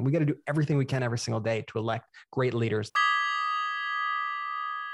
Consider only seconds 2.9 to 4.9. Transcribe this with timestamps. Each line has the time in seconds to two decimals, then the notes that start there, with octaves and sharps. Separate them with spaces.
2.95 D6 D#6 G#6 B6 G7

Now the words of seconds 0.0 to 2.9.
And we got to do everything we can every single day to elect great leaders